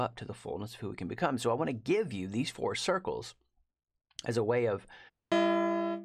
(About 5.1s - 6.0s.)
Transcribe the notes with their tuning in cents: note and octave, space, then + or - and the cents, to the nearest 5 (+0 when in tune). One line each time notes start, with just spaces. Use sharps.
G3 +20 E4 +35 D#5 +0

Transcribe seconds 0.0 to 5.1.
up to the fullness of who we can become. So I want to give you these four circles as a way of